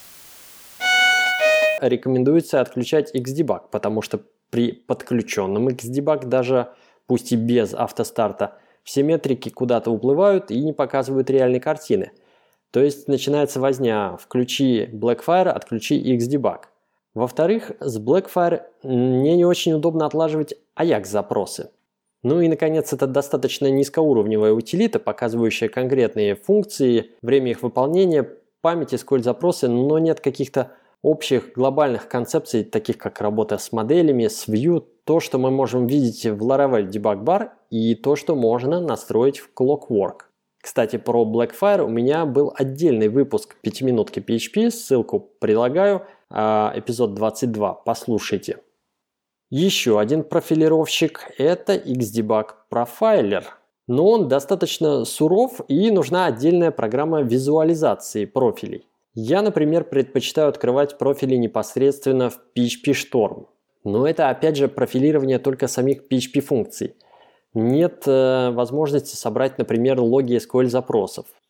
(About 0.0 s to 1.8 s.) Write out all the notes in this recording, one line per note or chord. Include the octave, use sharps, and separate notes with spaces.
F#5
D#5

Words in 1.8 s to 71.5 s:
рекомендуется отключать Xdebug, потому что при подключенном Xdebug, даже пусть и без автостарта, все метрики куда-то уплывают и не показывают реальной картины. То есть начинается возня «включи Blackfire, отключи Xdebug». Во-вторых, с Blackfire мне не очень удобно отлаживать Ajax-запросы. Ну и, наконец, это достаточно низкоуровневая утилита, показывающая конкретные функции, время их выполнения, память SQL запросы, но нет каких-то общих глобальных концепций, таких как работа с моделями, с View, то, что мы можем видеть в Laravel Debug Bar и то, что можно настроить в Clockwork. Кстати, про Blackfire у меня был отдельный выпуск 5 минутки PHP, ссылку прилагаю, а, эпизод 22, послушайте. Еще один профилировщик– это Xdebug Profiler. Но он достаточно суров и нужна отдельная программа визуализации профилей. Я, например, предпочитаю открывать профили непосредственно в PHP Storm. Но это опять же профилирование только самих PHP функций. Нет э, возможности собрать, например, логи SQL запросов.